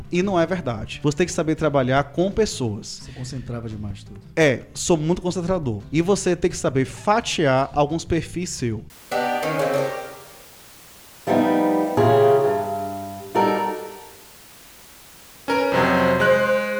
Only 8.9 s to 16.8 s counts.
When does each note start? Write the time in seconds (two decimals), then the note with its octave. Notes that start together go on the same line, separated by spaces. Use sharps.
9.11 B3 D4 D#4 G4
9.43 D#3 C#4
9.59 C#3 C4
9.74 D4 G4 A#4
11.27 F3 G3 A3 B3 C4 D#4
11.97 A#2 C#3 E3 F4 G4 G#4
12.44 G2
13.34 G3 D#4 F#4 A4 A#4 D5
15.48 C#4 A#4 B4
15.72 F2 C3 F#3 C5
16.20 G#3 F#6